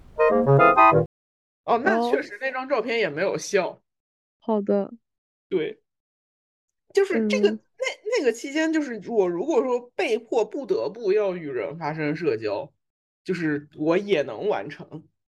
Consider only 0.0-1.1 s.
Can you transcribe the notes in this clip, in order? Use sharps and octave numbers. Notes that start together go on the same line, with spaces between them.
A#4 C5 D#5
G#2 A#3
C#3
C#2 E3 C4 A4 F5 D#6
E4 G5 A5 B5 C6 D#6
G2 A#2 D#3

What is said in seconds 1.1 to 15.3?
哦，那确实那张照片也没有笑。好的，对，就是这个那那个期间，就是我如果说被迫不得不要与人发生社交，就是我也能完成，